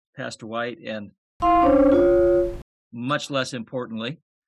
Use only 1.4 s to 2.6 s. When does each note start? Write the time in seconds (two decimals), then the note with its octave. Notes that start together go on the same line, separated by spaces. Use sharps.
1.42 E4 F5 C6
1.62 C#4 D4 C5 C#5
1.92 F4 C#5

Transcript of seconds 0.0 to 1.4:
Pastor White, and